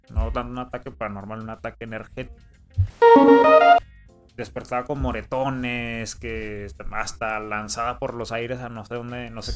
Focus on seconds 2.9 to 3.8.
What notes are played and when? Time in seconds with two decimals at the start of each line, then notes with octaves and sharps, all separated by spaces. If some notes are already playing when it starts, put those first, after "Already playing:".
3.02 A#4
3.16 C#4
3.28 A#4
3.44 D#5
3.61 F5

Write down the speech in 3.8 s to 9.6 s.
Despertaba con moretones, que hasta lanzada por los aires a no sé dónde, no sé